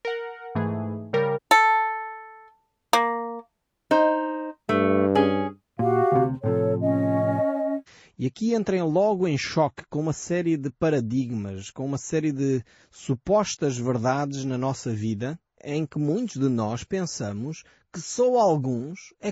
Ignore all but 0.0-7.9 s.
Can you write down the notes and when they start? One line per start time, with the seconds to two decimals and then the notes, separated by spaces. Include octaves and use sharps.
0.05 A#4 F#5
0.55 G#2 E3 A3 G#4
1.13 C#3 G3 A#4
1.51 A4
2.93 A#3
3.91 D#4 C5
4.69 G2 A3
5.15 C#4 G#4
5.79 A#2 F#4 G4 F5
6.12 D2 C3
6.44 A2 C3 F3 A4 C#5
6.81 C#4 D#5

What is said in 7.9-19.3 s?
E aqui entrem logo em choque com uma série de paradigmas, com uma série de supostas verdades na nossa vida, em que muitos de nós pensamos que só alguns é